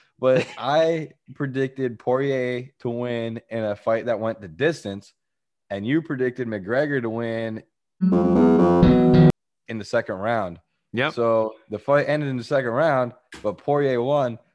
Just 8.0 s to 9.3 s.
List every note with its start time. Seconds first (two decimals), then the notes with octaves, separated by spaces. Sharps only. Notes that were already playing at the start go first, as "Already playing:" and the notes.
Already playing: F#3 G#3
8.12 F2
8.24 F2
8.35 E2
8.58 F2
8.82 B2 E3 F#3
9.13 D#3 F3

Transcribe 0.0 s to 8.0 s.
But I predicted Poirier to win in a fight that went the distance, and you predicted McGregor to win